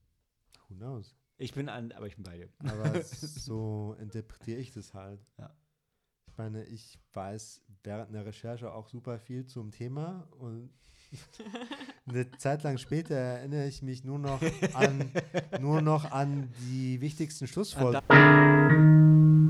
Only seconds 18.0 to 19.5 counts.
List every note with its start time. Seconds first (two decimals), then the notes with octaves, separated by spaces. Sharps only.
18.10 D3 C4 D4 E4 G#4 A#4
18.70 D#3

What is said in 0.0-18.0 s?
Who knows? Ich bin an, aber ich bin bei dir. Aber so interpretiere ich das halt. Ja. Ich meine, ich weiß während der Recherche auch super viel zum Thema und eine Zeit lang später erinnere ich mich nur noch an, nur noch an die wichtigsten An Schlussfolgerungen.